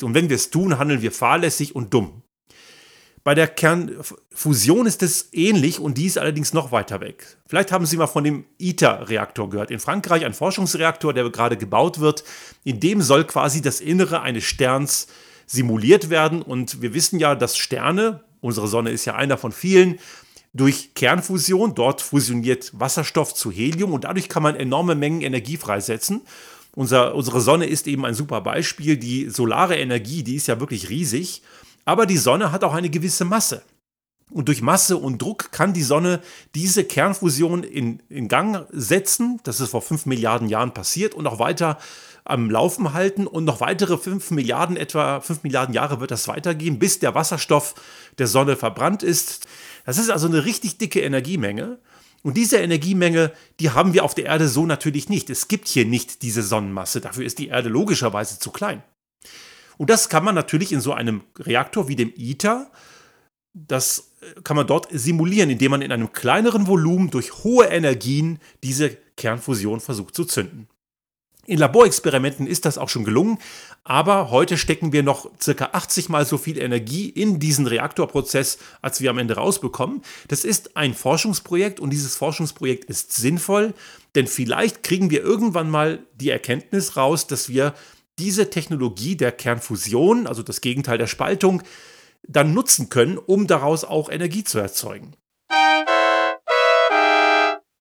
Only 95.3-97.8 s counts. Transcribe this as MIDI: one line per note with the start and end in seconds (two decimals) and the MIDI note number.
95.51 95.79 63
95.51 95.79 79
95.86 96.31 64
95.86 96.31 69
95.86 96.31 72
95.86 96.31 73
95.86 96.31 76
95.86 96.31 78
96.48 96.86 71
96.48 96.86 73
96.48 96.86 75
96.48 96.86 76
96.90 97.52 63
96.90 97.52 67
96.90 97.52 68
96.90 97.52 76
96.90 97.52 77
96.90 97.52 79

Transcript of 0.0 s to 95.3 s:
Und wenn wir es tun, handeln wir fahrlässig und dumm. Bei der Kernfusion ist es ähnlich und die ist allerdings noch weiter weg. Vielleicht haben Sie mal von dem ITER-Reaktor gehört. In Frankreich ein Forschungsreaktor, der gerade gebaut wird. In dem soll quasi das Innere eines Sterns simuliert werden. Und wir wissen ja, dass Sterne, unsere Sonne ist ja einer von vielen, durch Kernfusion, dort fusioniert Wasserstoff zu Helium und dadurch kann man enorme Mengen Energie freisetzen. Unser, unsere Sonne ist eben ein super Beispiel. Die solare Energie, die ist ja wirklich riesig. Aber die Sonne hat auch eine gewisse Masse. Und durch Masse und Druck kann die Sonne diese Kernfusion in, in Gang setzen. Das ist vor 5 Milliarden Jahren passiert und auch weiter am Laufen halten. Und noch weitere 5 Milliarden, etwa 5 Milliarden Jahre wird das weitergehen, bis der Wasserstoff der Sonne verbrannt ist. Das ist also eine richtig dicke Energiemenge. Und diese Energiemenge, die haben wir auf der Erde so natürlich nicht. Es gibt hier nicht diese Sonnenmasse. Dafür ist die Erde logischerweise zu klein. Und das kann man natürlich in so einem Reaktor wie dem ITER, das äh, kann man dort simulieren, indem man in einem kleineren Volumen durch hohe Energien diese Kernfusion versucht zu zünden. In Laborexperimenten ist das auch schon gelungen, aber heute stecken wir noch circa 80 mal so viel Energie in diesen Reaktorprozess, als wir am Ende rausbekommen. Das ist ein Forschungsprojekt und dieses Forschungsprojekt ist sinnvoll, denn vielleicht kriegen wir irgendwann mal die Erkenntnis raus, dass wir diese Technologie der Kernfusion, also das Gegenteil der Spaltung, dann nutzen können, um daraus auch Energie zu erzeugen.